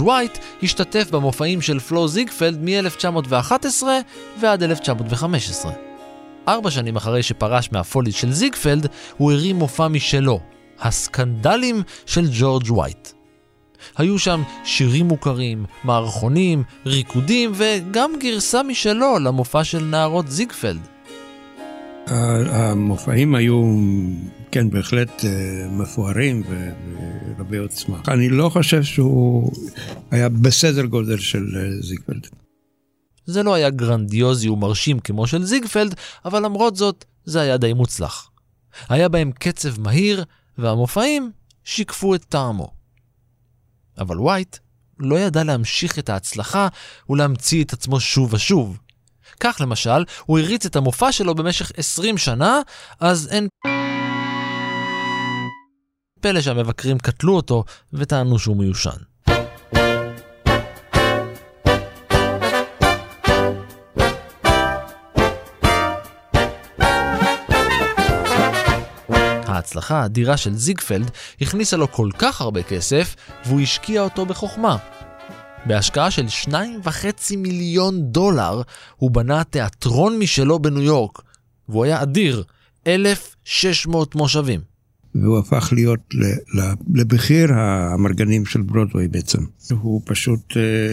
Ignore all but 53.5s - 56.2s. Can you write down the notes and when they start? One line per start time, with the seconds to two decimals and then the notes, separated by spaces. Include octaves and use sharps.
53.65 B1 B2 C#4 B5 D7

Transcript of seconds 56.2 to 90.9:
פלא שהמבקרים קטלו אותו וטענו שהוא מיושן. ההצלחה האדירה של זיגפלד הכניסה לו כל כך הרבה כסף, והוא השקיע אותו בחוכמה. בהשקעה של 2.5 מיליון דולר, הוא בנה תיאטרון משלו בניו יורק, והוא היה אדיר, 1,600 מושבים. והוא הפך להיות לבכיר האמרגנים של ברודווי בעצם. הוא פשוט,